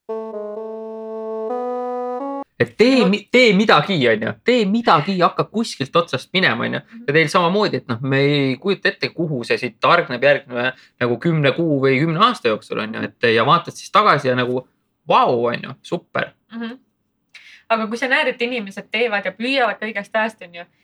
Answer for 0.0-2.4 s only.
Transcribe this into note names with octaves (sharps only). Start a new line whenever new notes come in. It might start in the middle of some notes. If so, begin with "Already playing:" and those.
A3
G#3
A3
B3
C#4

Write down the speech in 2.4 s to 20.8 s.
et tee, tee midagi, onju, tee midagi, hakka kuskilt otsast minema, onju. ja teil samamoodi, et noh, me ei kujuta ette, kuhu see siit hargneb järgneva nagu kümne kuu või kümne aasta jooksul onju, et ja vaatad siis tagasi ja nagu vau, onju, super. mm. -hmm. Aga kui sa näed, et inimesed teevad ja püüavad kõigest ajast, onju,